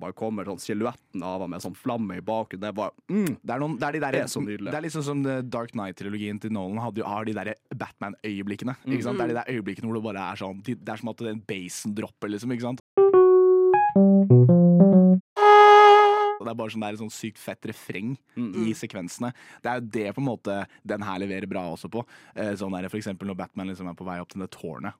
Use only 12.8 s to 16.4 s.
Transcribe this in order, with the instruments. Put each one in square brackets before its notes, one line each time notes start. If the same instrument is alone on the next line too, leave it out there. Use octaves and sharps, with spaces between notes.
[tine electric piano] G4
F#4
G#5
G3
B2
F3
G3
F#3
[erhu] G#4